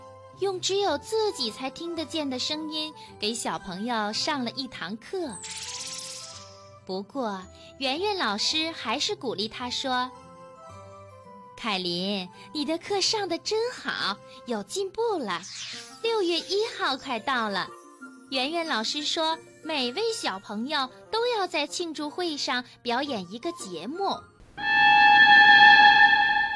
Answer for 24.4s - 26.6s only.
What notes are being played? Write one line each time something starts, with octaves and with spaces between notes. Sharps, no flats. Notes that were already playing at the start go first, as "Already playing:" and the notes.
G#5 A5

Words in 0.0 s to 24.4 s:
用只有自己才听得见的声音给小朋友上了一堂课。不过，圆圆老师还是鼓励他说。凯琳，你的课上的真好，有进步了。六月一号快到了，圆圆老师说，每位小朋友都要在庆祝会上表演一个节目，